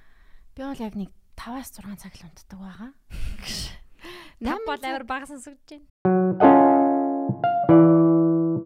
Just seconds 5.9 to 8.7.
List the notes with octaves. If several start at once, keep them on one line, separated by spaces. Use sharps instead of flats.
F#3
C#4 F4 A4 D#5 F#5
F5
E3 D5